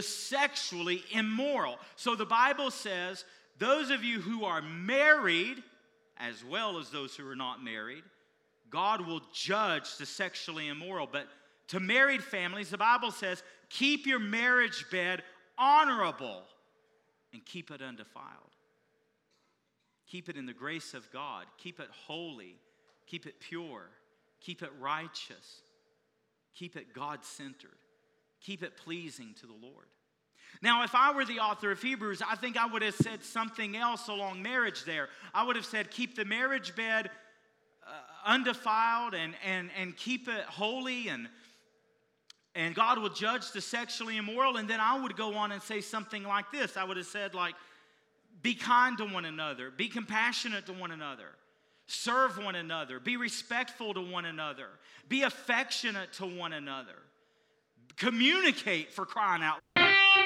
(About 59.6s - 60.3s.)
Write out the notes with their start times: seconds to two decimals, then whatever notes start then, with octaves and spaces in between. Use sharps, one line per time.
59.77 F4
59.83 G4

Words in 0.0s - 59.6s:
sexually immoral. So the Bible says, those of you who are married, as well as those who are not married, God will judge the sexually immoral. But to married families, the Bible says, keep your marriage bed honorable and keep it undefiled. Keep it in the grace of God. Keep it holy. Keep it pure. Keep it righteous. Keep it God centered. Keep it pleasing to the Lord. Now, if I were the author of Hebrews, I think I would have said something else along marriage there. I would have said, keep the marriage bed uh, undefiled and, and, and keep it holy and, and God will judge the sexually immoral. And then I would go on and say something like this I would have said, like, be kind to one another, be compassionate to one another, serve one another, be respectful to one another, be affectionate to one another, communicate for crying out